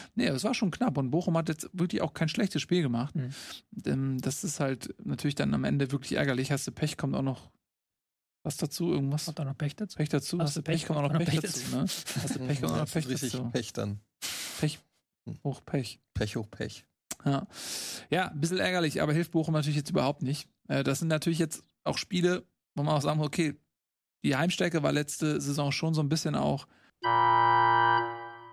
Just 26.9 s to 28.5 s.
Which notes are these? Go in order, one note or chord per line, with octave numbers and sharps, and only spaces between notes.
A#2 B5 G6